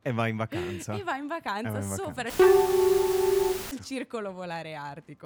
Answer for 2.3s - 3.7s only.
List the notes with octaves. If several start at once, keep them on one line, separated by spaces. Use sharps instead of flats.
F#4 G4 A5